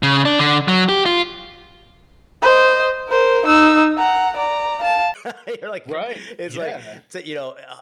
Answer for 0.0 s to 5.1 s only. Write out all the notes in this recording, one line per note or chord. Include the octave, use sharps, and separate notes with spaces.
C#3
D4
D3
F#3
G4
F4
C5 D#5
A#4 C5
D#4 E6
F#5 A#5
D5 A#5
F5 A5